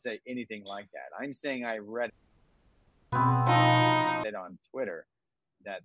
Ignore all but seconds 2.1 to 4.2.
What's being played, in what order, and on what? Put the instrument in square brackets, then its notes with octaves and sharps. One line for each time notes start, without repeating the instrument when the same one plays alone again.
[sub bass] B2 [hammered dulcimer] B3 C4
[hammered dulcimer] F3 [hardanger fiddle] D#4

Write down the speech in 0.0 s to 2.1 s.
say anything like that. I'm saying I read